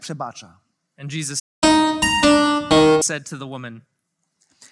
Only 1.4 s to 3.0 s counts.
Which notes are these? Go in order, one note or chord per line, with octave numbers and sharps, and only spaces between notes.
D#4
A#5
D4
D#3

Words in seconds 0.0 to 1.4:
przebacza. And Jesus